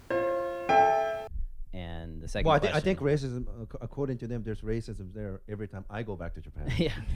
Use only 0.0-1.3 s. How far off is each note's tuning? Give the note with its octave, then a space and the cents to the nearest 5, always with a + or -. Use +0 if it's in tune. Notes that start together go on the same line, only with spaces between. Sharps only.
F4 -20 C5 +40
A4 -15 E5 +0 G5 +25